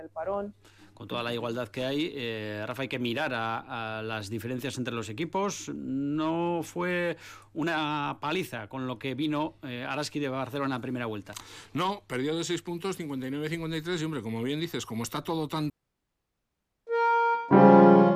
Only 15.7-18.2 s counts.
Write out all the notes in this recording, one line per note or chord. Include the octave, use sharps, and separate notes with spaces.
A#4
C#3 F3 G3 G#3 C#4 F4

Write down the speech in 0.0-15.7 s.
el parón. Con toda la igualdad que hay, eh, Rafa, hay que mirar a, las diferencias entre los equipos. No fue una paliza con lo que vino eh, Araski de Barcelona en la primera vuelta. No, perdió de 6 puntos, 59-53, y hombre, como bien dices, como está todo tan,